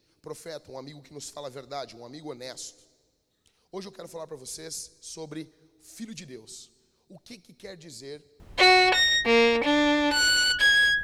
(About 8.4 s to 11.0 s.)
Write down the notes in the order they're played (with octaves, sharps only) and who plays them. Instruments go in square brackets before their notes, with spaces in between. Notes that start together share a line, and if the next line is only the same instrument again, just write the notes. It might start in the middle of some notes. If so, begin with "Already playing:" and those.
[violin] F#4
A#6
A#3
D4
F#6
G#6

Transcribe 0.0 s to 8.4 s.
Profeta, um amigo que nos fala a verdade, um amigo honesto. Hoje eu quero falar para vocês sobre Filho de Deus. O que, que quer dizer